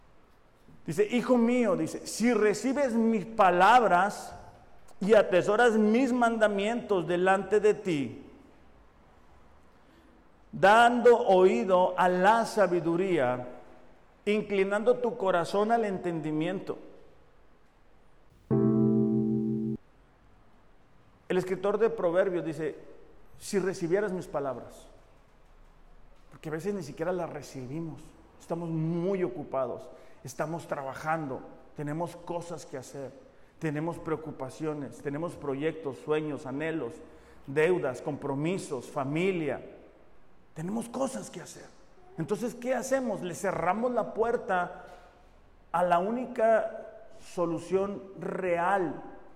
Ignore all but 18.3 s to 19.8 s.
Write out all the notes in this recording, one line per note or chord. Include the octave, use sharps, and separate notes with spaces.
C3 A3 E4 G4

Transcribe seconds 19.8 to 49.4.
El escritor de Proverbios dice, si recibieras mis palabras, porque a veces ni siquiera las recibimos, estamos muy ocupados, estamos trabajando, tenemos cosas que hacer, tenemos preocupaciones, tenemos proyectos, sueños, anhelos, deudas, compromisos, familia, tenemos cosas que hacer. Entonces, ¿qué hacemos? Le cerramos la puerta a la única solución real